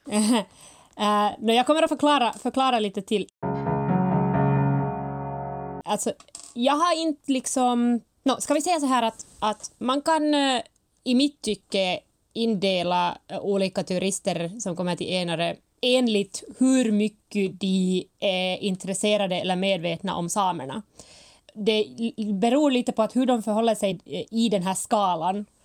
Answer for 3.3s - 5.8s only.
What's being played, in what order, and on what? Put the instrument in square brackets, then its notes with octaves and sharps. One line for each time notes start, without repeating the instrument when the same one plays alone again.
[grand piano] C#2 [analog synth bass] F#3
[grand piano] C#2 [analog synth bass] E3
[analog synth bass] E3 [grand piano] F#3
[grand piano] C#2 [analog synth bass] D#3
[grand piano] C#2 [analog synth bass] C#3
[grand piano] C#2
C#2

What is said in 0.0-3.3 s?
Uh, no, jag kommer att förklara, förklara lite till.